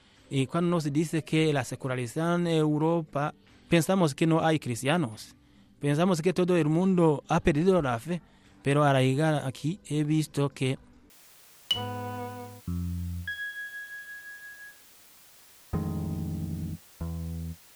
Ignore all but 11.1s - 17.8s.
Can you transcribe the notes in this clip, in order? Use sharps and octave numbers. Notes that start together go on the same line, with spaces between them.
G#2 B3 F#7
F2
G#6
A1 F2 D#3 G#3
E2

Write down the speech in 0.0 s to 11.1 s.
y cuando nos dice que la secularización en Europa, pensamos que no hay cristianos. Pensamos que todo el mundo ha perdido la fe. Pero al llegar aquí he visto que